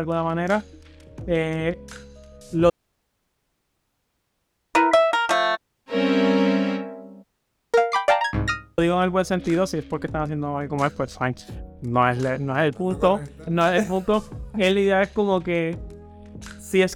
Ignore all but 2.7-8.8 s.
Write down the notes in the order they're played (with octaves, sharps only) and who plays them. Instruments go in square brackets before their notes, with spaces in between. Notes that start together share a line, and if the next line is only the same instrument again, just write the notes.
[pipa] E4 A#4 B4
E5
A#4
F3 A3
[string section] G3 C4 C#4 A#4 E5
[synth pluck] A#4 F5
G5 B5 D6 C7
D5 F5 G5 A5 A#5
A#5 G#6
C2 G#2
D#6 F6 A#6